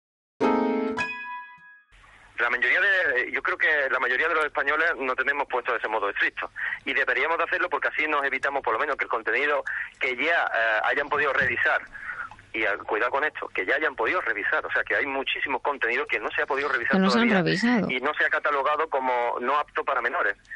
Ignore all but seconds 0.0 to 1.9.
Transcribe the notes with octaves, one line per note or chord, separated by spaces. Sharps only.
A3 A#3 C4 D#4 G#4 A4
B5 G#6 D#7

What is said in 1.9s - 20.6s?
La mayoría de, yo creo que la mayoría de los españoles no tenemos puesto ese modo estricto y deberíamos de hacerlo porque así nos evitamos por lo menos que el contenido que ya eh, hayan podido revisar y eh, cuidado con esto, que ya hayan podido revisar, o sea que hay muchísimos contenidos que no se ha podido revisar no todavía y no se ha catalogado como no apto para menores.